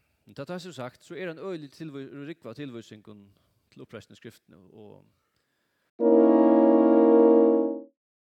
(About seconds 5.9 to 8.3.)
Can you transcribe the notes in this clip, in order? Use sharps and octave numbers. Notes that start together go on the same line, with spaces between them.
A#3 C#4 D#4 E4 A#4 C#5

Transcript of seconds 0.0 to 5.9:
men det har som sagt, så er han øyelig rikva tilvisningen till oppreisende skriften och